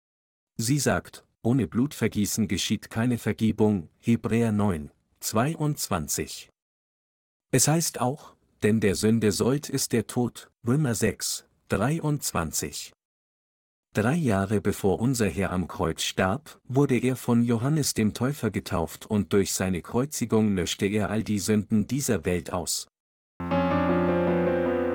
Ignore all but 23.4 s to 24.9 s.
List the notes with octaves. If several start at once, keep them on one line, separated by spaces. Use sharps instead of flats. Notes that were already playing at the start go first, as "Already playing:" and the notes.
Already playing: F2
F2 C#4
F2 D4
F3 C#4
F3 C4
F3 B3
F3 C4
F3 B3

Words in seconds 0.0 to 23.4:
Sie sagt, ohne Blutvergießen geschieht keine Vergebung, Hebräer 9, 22. Es heißt auch, denn der Sünde sollt ist der Tod, Römer 6, 23. Drei Jahre bevor unser Herr am Kreuz starb, wurde er von Johannes dem Täufer getauft und durch seine Kreuzigung löschte er all die Sünden dieser Welt aus.